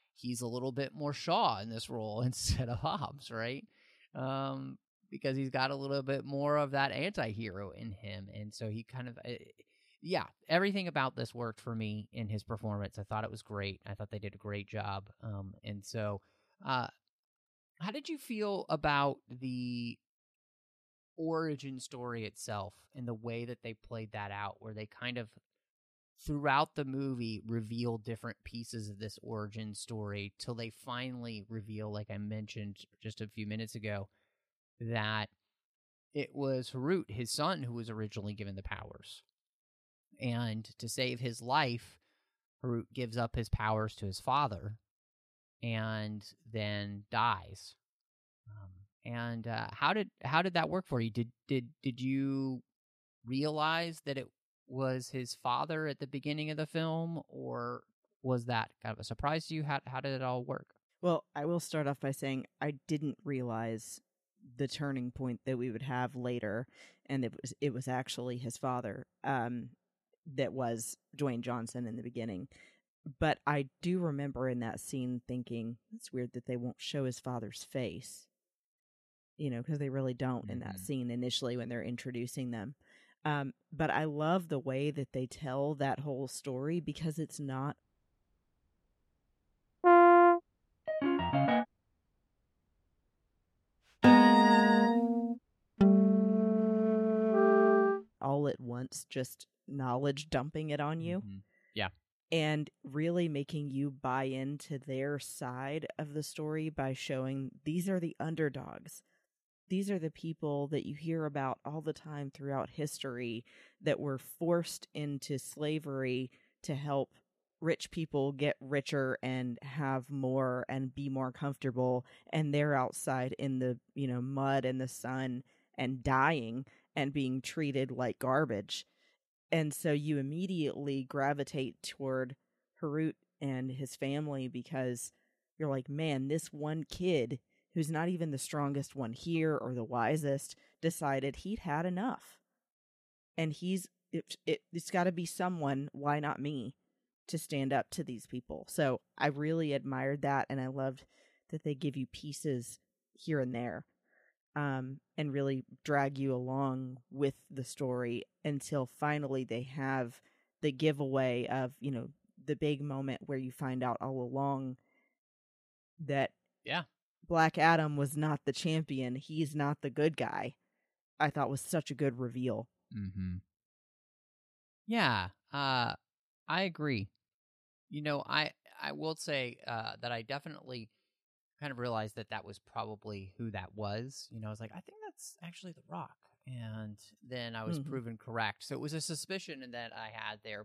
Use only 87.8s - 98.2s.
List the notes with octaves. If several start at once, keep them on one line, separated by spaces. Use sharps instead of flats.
F4
D#5
C#4 E4 F4
F2 E5 A#5
C#3 C#4 D#5 F5
A#3 B4 D#5 E5 F#5 G#5
G#3 A#3 B3 A#5
G3 A3
G4